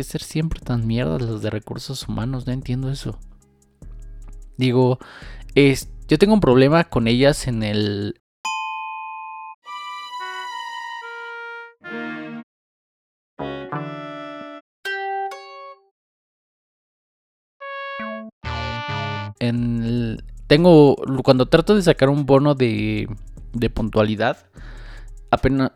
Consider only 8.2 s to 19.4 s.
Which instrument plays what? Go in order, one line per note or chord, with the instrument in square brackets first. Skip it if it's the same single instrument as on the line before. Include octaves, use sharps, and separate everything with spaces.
[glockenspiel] A5 C6 D#7
[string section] B5 [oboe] D6
[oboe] F#4
A#5
A#4
[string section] D#3 A#3 [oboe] F4
[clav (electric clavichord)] C#2 C#3 [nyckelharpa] C#4 F#4
[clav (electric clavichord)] D3 E3 D5 [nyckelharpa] D4 E5
[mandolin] G4
C#5
[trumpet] C#5
[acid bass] A3
[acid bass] D#2 [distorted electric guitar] A#2 [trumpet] D4
[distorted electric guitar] G#2 [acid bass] C#3